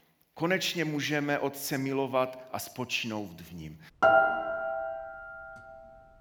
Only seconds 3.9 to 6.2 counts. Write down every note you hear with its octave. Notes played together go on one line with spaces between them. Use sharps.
E5 G5 F6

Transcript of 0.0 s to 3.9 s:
Konečně můžeme otce milovat a spočinout v ním.